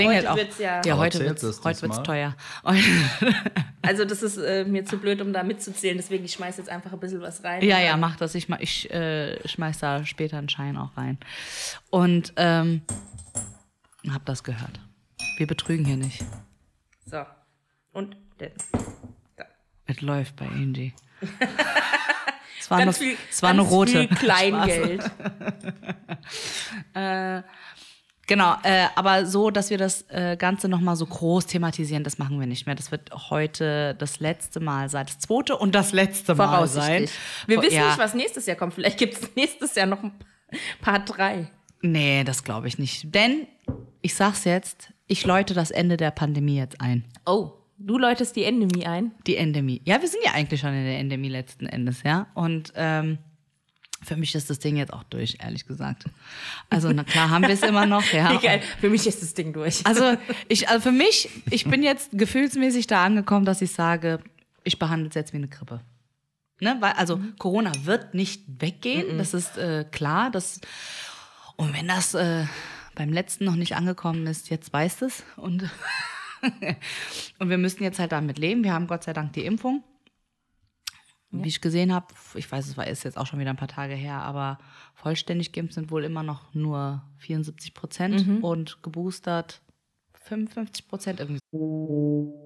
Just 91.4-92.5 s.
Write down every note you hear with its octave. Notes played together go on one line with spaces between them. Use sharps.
D#3
D3